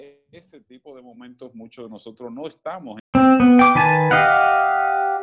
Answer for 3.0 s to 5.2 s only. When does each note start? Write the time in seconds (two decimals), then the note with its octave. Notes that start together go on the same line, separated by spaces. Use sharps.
3.15 C4
3.40 B3
3.59 G5 D6
3.75 D#3 B4 G#5 A5
4.11 G4 D#5 F5 F#5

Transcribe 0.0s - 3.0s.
ese tipo de momentos muchos de nosotros no estamos